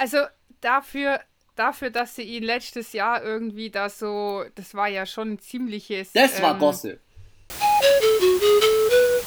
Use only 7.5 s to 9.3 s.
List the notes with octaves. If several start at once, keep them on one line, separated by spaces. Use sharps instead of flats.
G#5
C#5
A4
F#4
G#4
A4
B4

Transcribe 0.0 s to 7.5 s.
Also dafür, dafür, dass sie ihn letztes Jahr irgendwie da so, das war ja schon ein ziemliches. Das war ähm, Gossip.